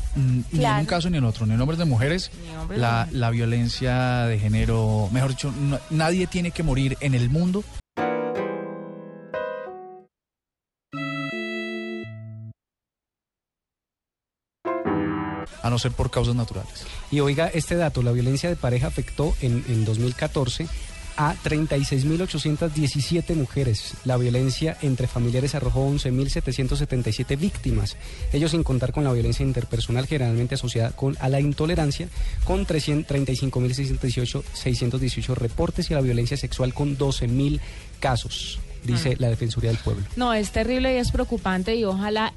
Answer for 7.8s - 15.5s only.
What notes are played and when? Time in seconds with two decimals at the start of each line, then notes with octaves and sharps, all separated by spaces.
7.97 E3 A#3 B3 D4 F4 F#5
8.35 E3 G3 G#3 C5
9.34 B4 C5 D#5
9.66 F#4
10.93 D3 C#4 E5 E6
11.32 A3 F4
12.03 A2
14.65 E4 F4 C5 C6
14.85 E2 G2 D#3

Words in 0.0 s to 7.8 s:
Mm, Ni en un caso ni en otro, ni en hombres de mujeres, Ni en hombres de la, mujeres. la violencia de género, mejor dicho, no- nadie tiene que morir en el mundo